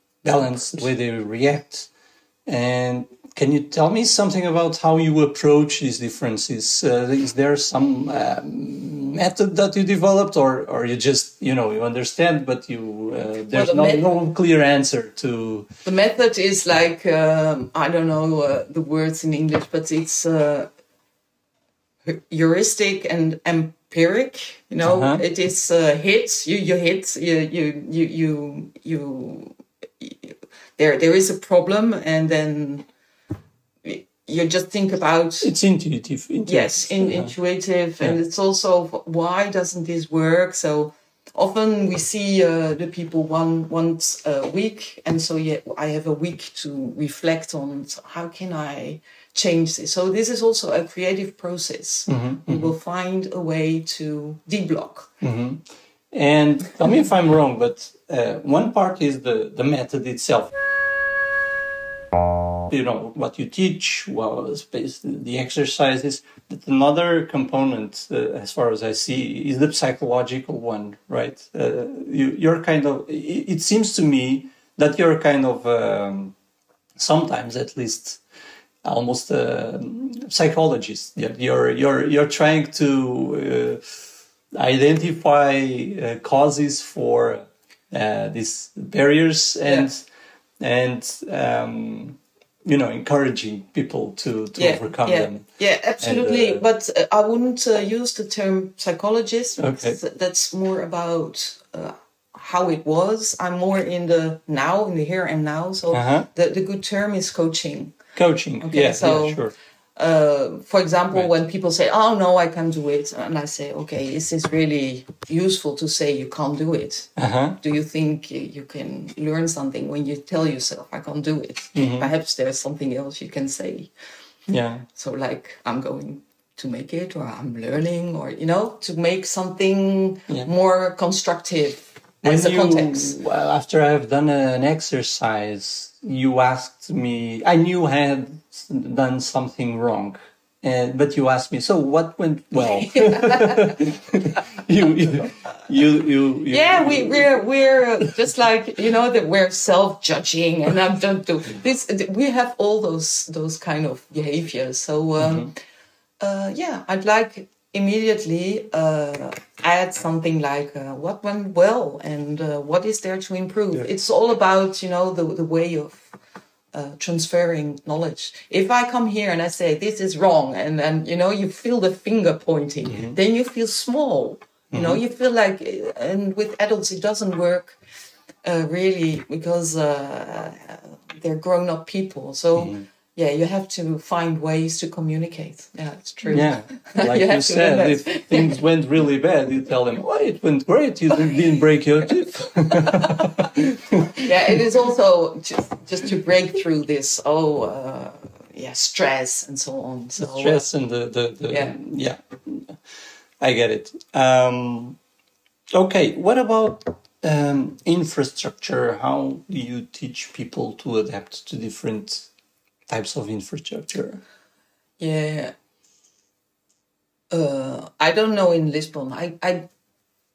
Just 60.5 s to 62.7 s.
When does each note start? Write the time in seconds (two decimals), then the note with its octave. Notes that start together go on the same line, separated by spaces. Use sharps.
60.52 C#5
62.13 F2